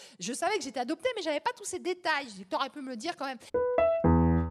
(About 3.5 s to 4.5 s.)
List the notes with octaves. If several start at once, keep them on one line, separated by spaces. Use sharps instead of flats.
B4
E5
E2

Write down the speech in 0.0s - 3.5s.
je savais que j'étais adoptée, mais j'avais pas tous ces détails. Je dis, aurais pu me le dire quand même.